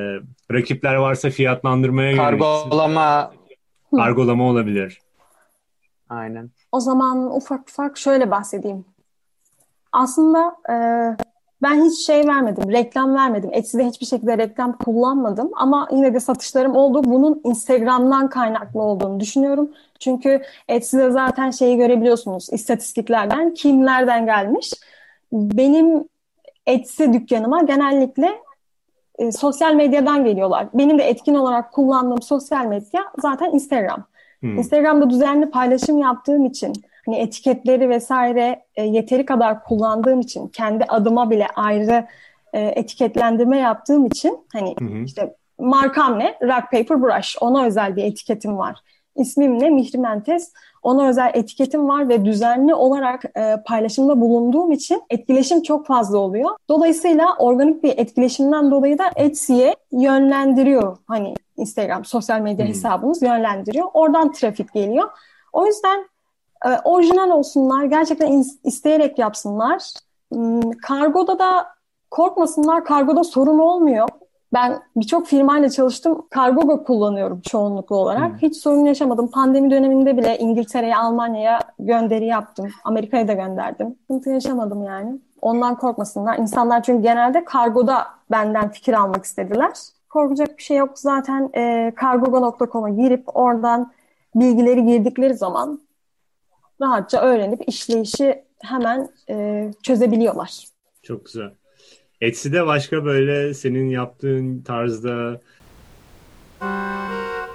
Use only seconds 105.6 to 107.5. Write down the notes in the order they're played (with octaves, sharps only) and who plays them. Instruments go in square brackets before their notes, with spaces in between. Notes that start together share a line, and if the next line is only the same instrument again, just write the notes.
[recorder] G3 [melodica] F#4 C5 F#5
[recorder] A#4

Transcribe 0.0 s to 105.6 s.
rakipler varsa fiyatlandırmaya yönelik. Kargolama. Kargolama olabilir. Aynen. O zaman ufak ufak şöyle bahsedeyim. Aslında e, ben hiç şey vermedim, reklam vermedim. Etsy'de hiçbir şekilde reklam kullanmadım. Ama yine de satışlarım oldu. Bunun Instagram'dan kaynaklı olduğunu düşünüyorum. Çünkü Etsy'de zaten şeyi görebiliyorsunuz istatistiklerden. Kim nereden gelmiş. Benim Etsy dükkanıma genellikle e, sosyal medyadan geliyorlar. Benim de etkin olarak kullandığım sosyal medya zaten Instagram. Hmm. Instagram'da düzenli paylaşım yaptığım için hani etiketleri vesaire e, yeteri kadar kullandığım için kendi adıma bile ayrı e, etiketlendirme yaptığım için hani hı hı. işte markam ne? Rock Paper Brush. Ona özel bir etiketim var. İsmim ne? Mihri Mentes. Ona özel etiketim var ve düzenli olarak e, paylaşımda bulunduğum için etkileşim çok fazla oluyor. Dolayısıyla organik bir etkileşimden dolayı da Etsy'ye yönlendiriyor. Hani Instagram, sosyal medya hmm. hesabımız yönlendiriyor. Oradan trafik geliyor. O yüzden e, orijinal olsunlar, gerçekten isteyerek yapsınlar. Hmm, kargoda da korkmasınlar, kargoda sorun olmuyor. Ben birçok firmayla çalıştım. Kargo kullanıyorum çoğunlukla olarak. Hmm. Hiç sorun yaşamadım. Pandemi döneminde bile İngiltere'ye, Almanya'ya gönderi yaptım. Amerika'ya da gönderdim. Sıkıntı yaşamadım yani. Ondan korkmasınlar. İnsanlar çünkü genelde kargoda benden fikir almak istediler. Korkacak bir şey yok. Zaten e, kargoga.com'a girip oradan bilgileri girdikleri zaman rahatça öğrenip işleyişi hemen e, çözebiliyorlar. Çok güzel. Etsy'de başka böyle senin yaptığın tarzda